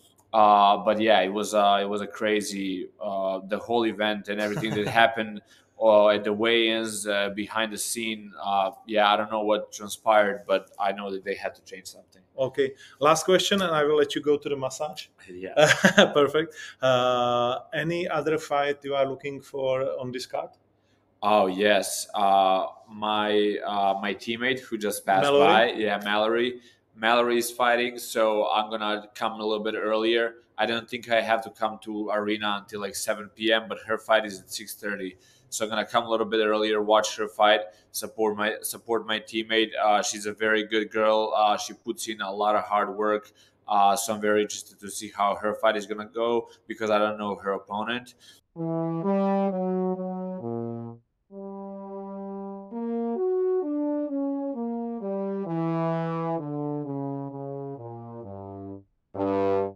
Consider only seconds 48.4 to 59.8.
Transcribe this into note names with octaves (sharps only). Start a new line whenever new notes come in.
E3
G3
F#3
F#3
A#2
G3
A#3
F#4
D4
C#4
A#3
G3
E3
D3
C#3
C#3
A#2
G2
G2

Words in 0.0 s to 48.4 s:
Uh, but yeah, it was uh, it was a crazy uh, the whole event and everything that happened uh, at the weigh-ins uh, behind the scene. Uh, yeah, I don't know what transpired, but I know that they had to change something. Okay. Last question, and I will let you go to the massage. Yeah. Perfect. Uh, any other fight you are looking for on this card? Oh yes, uh, my uh, my teammate who just passed Mallory? by, yeah, Mallory. Mallory is fighting, so I'm gonna come a little bit earlier. I don't think I have to come to arena until like 7 p.m., but her fight is at 6:30, so I'm gonna come a little bit earlier, watch her fight, support my support my teammate. Uh, she's a very good girl. Uh, she puts in a lot of hard work. Uh, so I'm very interested to see how her fight is gonna go because I don't know her opponent.